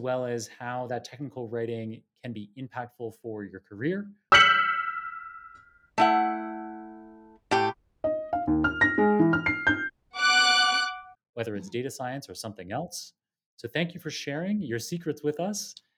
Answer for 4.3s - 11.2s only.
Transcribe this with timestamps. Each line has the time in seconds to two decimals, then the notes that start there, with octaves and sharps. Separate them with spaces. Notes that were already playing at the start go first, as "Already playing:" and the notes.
4.32 E6 F6 G6 B6 C#7 F#7
5.98 A3 E4 F#5
7.51 A2 G4
8.04 D#5
8.33 F5
8.47 D#2
8.64 F6
8.81 A#6
8.98 G#3
9.20 E3
9.33 F6
9.46 C7
9.67 G6
10.18 F#5 D6 F#6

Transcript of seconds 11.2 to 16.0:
whether it's Mhm. data science or something else. So, thank you for sharing your secrets with us.